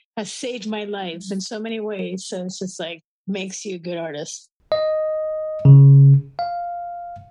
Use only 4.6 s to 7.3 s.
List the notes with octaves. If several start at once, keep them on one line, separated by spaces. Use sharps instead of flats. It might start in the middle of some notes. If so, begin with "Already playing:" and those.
D#5
C#3
F5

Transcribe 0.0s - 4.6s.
has saved my life in so many ways. So it's just like makes you a good artist.